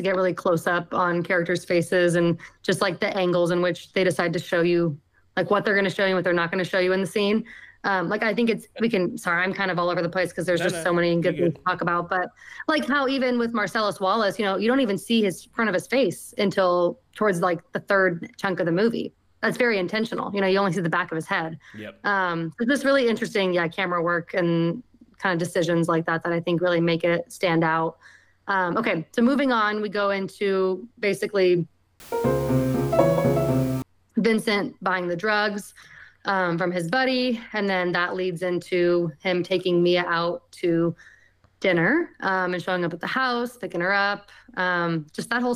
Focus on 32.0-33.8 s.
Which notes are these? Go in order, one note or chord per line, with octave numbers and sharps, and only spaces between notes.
A#4
C#2 C5
C3
C#2
E5
E3 C#5
C#5
C#2
E5
C3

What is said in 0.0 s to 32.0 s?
to get really close up on characters' faces and just like the angles in which they decide to show you like what they're going to show you, what they're not going to show you in the scene. Um, like I think it's we can. Sorry, I'm kind of all over the place because there's No, just no, so many good you're things to talk about. But like how even with Marcellus Wallace, you know, you don't even see his front of his face until towards like the third chunk of the movie. That's very intentional. You know, you only see the back of his head. Yep. Um, so just really interesting, yeah, camera work and kind of decisions like that that I think really make it stand out. Um, okay, so moving on, we go into basically